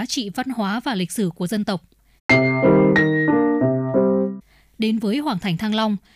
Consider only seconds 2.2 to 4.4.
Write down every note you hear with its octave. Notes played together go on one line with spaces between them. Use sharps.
C3 C7
D#3 G3 C4
D#3 A#6
A#3 D4
C3
G3 C4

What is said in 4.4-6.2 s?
Đến với Hoàng thành Thăng Long,